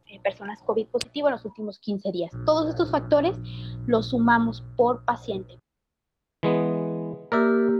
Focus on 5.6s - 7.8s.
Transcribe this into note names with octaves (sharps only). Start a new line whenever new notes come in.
E3 G#3 B3
A#3 G4 A#4 D5 E5